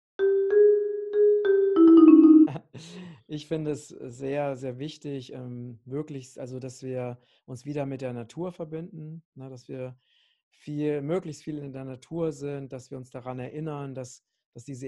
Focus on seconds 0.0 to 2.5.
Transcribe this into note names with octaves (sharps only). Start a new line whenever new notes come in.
G4
G#4
G#4
G4
E4
E4
D#4
C#4
D#4